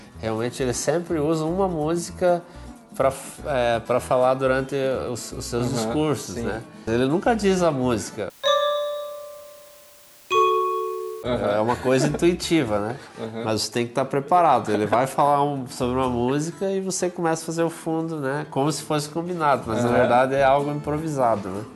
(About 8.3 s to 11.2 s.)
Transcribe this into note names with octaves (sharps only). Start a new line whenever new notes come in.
C#5 D5 C6 D6
F#4 A4 C#6 D#7